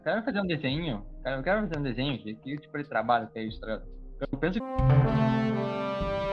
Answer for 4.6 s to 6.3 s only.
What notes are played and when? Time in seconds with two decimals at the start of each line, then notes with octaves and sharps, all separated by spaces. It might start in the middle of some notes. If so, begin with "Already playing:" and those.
Already playing: C4
4.78 C3
4.89 D3
5.01 C3 A3
5.51 G3
6.01 E3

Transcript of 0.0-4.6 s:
quero fazer um desenho. Cara, eu quero fazer um desenho. Que, que tipo de trabalho que é isso, tá ligado? Eu penso